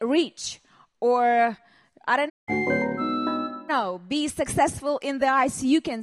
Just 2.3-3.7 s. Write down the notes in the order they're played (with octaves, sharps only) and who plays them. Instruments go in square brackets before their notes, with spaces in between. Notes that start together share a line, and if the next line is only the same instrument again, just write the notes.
[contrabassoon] D2 [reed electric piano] G#2 F#4 [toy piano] D4 F#5 G#5 [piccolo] C7
[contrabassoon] D1 [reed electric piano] D3 D4 B4 [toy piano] F#4 C#5
[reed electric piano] B4 A#5
[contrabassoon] B2 [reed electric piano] G#3 D#4 [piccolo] E6
[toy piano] D4 F4 D#5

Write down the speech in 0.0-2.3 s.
rich or I don't